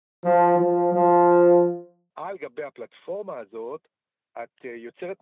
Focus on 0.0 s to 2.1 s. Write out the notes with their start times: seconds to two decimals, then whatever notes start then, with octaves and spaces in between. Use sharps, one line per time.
0.24 F3
0.58 F3
0.93 F3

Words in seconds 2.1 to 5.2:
על גבי הפלטפורמה הזאת, את אה, יוצרת